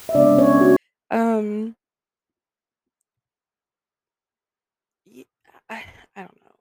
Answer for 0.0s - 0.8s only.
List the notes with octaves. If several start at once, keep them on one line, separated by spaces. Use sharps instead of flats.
E5
C#3 G#3 B3 D4 D5
C#4 C#5
F#4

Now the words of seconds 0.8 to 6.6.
Um, I I don't know.